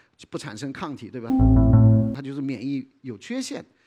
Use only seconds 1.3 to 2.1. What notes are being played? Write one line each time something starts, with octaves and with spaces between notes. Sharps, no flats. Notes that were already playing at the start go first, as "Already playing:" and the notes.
Already playing: C4
A1
A2
A2